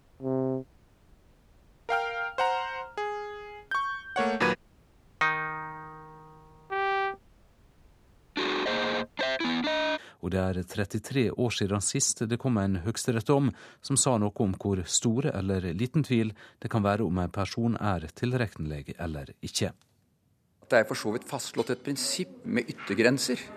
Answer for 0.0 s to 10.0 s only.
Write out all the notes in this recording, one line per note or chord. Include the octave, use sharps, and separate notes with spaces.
C3
A#4 F5 G5 F6
C5 F#5 A#5
G#4
C#6 G6
A3 A#3 C#5 F#5
D#2 A#2 F#3 B4 G#6 D#7
D#3 D#4
G4
D4 F#4 G#4
A#2 A#3 G#4 C5 D#5
D4 C5 E5
B3 E4
D4 D#5